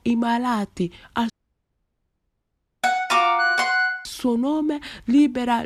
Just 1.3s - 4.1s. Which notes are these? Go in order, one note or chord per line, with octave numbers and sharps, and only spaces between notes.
F#5
F4 F#4 A#5 D6
F#6
F#5 C6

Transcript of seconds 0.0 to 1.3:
i malati, al